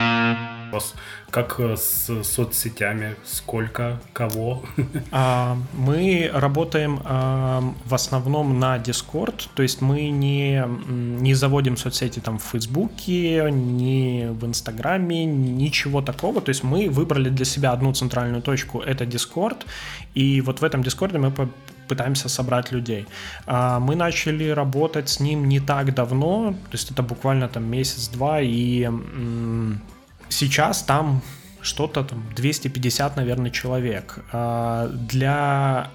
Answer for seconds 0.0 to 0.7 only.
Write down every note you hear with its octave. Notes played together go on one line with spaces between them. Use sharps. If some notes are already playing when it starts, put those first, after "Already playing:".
Already playing: A#2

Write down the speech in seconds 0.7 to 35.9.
вас как э, с соцсетями? Сколько? Кого? А, мы работаем а, в основном на Discord, то есть мы не, не заводим соцсети там в Фейсбуке, ни в Инстаграме, ничего такого. То есть мы выбрали для себя одну центральную точку, это Discord, и вот в этом Дискорде мы пытаемся собрать людей. А, мы начали работать с ним не так давно, то есть это буквально там месяц-два, и сейчас там что-то там 250, наверное, человек. А, для...